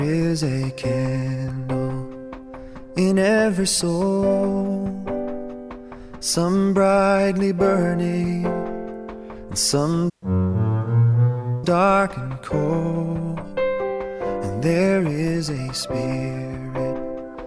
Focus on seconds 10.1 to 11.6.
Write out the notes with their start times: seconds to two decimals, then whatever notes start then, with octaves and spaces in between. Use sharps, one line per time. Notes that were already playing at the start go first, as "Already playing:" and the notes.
10.23 F#2
10.53 A2
10.84 A#2
11.15 B2